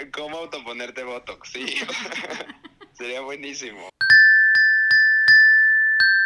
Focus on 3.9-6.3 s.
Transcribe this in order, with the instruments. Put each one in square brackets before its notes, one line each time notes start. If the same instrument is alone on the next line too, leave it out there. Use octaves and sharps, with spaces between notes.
[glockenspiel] G6
A6
A6
A6
A6
G6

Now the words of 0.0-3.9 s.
¿Cómo autoponerte Botox? Sí. Sería buenísimo.